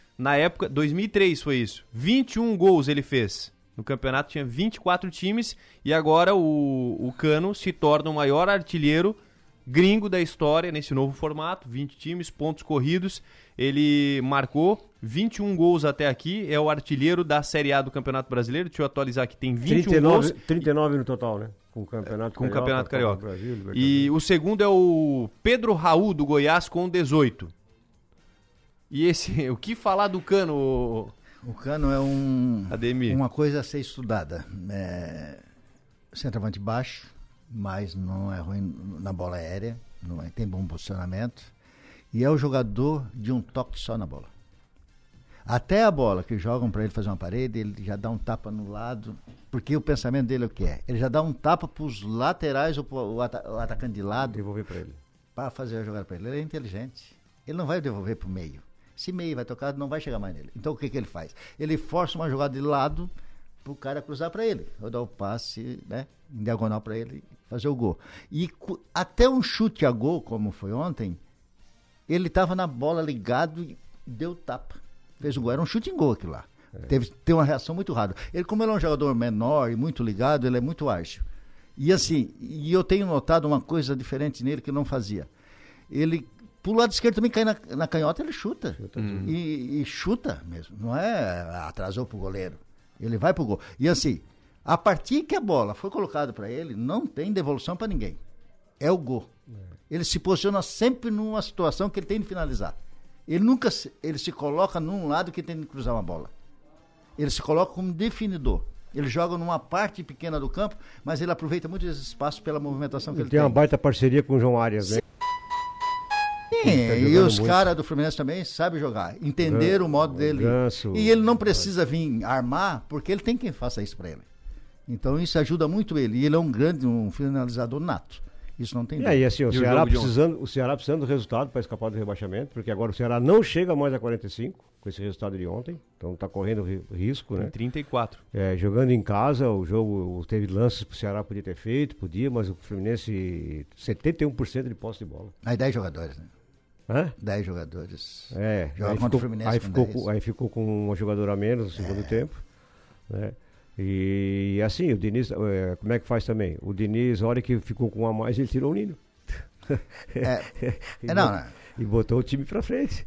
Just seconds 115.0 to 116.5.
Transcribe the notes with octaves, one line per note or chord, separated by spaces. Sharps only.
B5
B5
B5
G#5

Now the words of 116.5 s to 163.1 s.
Sim, tá e os caras do Fluminense também sabem jogar, entender o modo dele. Ganso, e ele não precisa vir armar, porque ele tem quem faça isso para ele. Então isso ajuda muito ele. E ele é um grande, um finalizador nato. Isso não tem E aí, assim, o Ceará, precisando, o Ceará precisando do resultado para escapar do rebaixamento, porque agora o Ceará não chega mais a 45 com esse resultado de ontem, então está correndo risco, né? 34. É, jogando em casa, o jogo teve lances para o Ceará podia ter feito, podia, mas o Fluminense 71% de posse de bola. Aí 10 jogadores, né? Hã? 10 jogadores. É, Joga aí contra ficou, o Fluminense aí ficou, com, aí ficou com uma jogadora a menos no segundo é. tempo, né? E assim, o Diniz, é, como é que faz também? O Diniz, a hora que ficou com um a mais, ele tirou o Nino. é, é, não, né? E botou o time para frente.